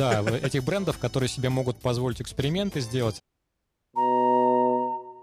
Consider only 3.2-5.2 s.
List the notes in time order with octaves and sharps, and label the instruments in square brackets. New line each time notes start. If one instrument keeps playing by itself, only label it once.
[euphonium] B2 [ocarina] A#5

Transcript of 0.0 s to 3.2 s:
Да, этих брендов, которые себе могут позволить эксперименты сделать.